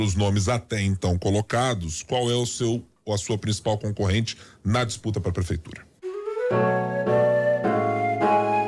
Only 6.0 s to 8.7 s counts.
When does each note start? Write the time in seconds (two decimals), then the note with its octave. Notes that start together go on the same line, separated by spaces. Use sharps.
6.03 F#4
6.14 G#4
6.26 A4
6.38 B4
6.50 B2 F#3 A3 C#5
7.06 B2 F#3 A3 D5
7.63 A2 G#3 C#4 F#4 F5 F#5
8.21 A2 G#3 C#4 F#4 G#5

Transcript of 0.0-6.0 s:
os nomes até então colocados, qual é o seu ou a sua principal concorrente na disputa para a prefeitura?